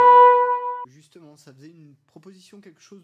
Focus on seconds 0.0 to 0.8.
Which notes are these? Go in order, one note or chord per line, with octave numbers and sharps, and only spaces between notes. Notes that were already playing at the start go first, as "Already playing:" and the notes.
Already playing: B4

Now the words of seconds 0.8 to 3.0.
justement ça faisait une proposition, quelque chose